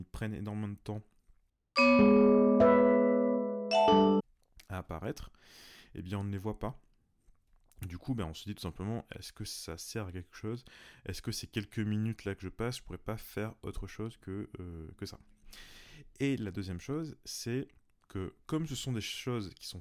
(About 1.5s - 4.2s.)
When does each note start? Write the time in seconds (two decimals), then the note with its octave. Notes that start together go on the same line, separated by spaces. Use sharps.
1.76 B3 C#5 D6
1.99 G#3
2.60 B4 E5
3.71 E5 F#5 A5
3.88 G3 D4 A4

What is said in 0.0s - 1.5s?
ils prennent énormément de temps